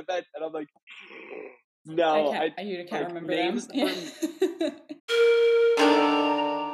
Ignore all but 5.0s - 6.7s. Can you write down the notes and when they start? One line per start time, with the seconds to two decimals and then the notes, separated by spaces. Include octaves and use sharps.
5.09 A#4
5.77 D3 D#3 D4 A#5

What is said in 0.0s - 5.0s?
event," and I'm like, "No, I, can't, I, you can't like, remember names. From,